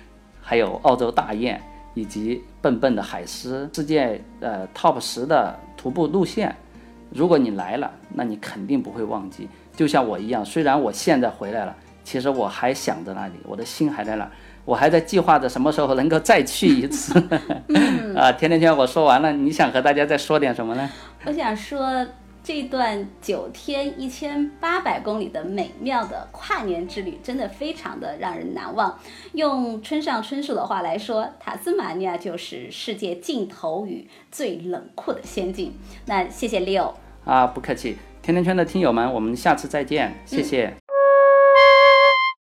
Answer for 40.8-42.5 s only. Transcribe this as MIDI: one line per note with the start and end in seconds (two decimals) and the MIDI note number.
40.91 42.10 73
41.54 42.29 84